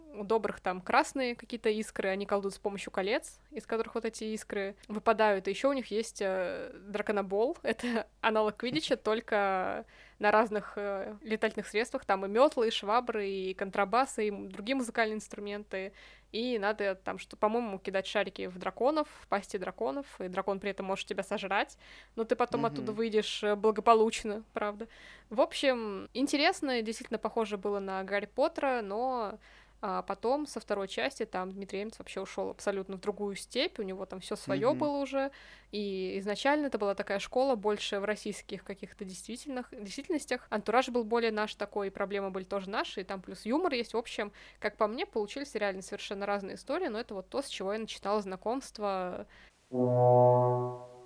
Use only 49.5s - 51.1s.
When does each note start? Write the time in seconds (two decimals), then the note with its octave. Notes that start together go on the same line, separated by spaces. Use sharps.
49.74 B2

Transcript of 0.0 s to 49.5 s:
у добрых там красные какие-то искры, они колдуют с помощью колец, из которых вот эти искры выпадают. И еще у них есть э, драконобол, это аналог Квидича, только на разных э, летательных средствах, там и метлы, и швабры, и контрабасы, и другие музыкальные инструменты. И надо там, что, по-моему, кидать шарики в драконов, в пасти драконов, и дракон при этом может тебя сожрать, но ты потом mm-hmm. оттуда выйдешь э, благополучно, правда. В общем, интересно, действительно похоже было на Гарри Поттера, но А потом со второй части там Дмитрий Эмец вообще ушел абсолютно в другую степь, у него там все свое mm-hmm. было уже. И изначально это была такая школа больше в российских каких-то действительных действительностях. Антураж был более наш такой, проблемы были тоже наши, и там плюс юмор есть. В общем, как по мне, получились реально совершенно разные истории, но это вот то, с чего я начинала знакомство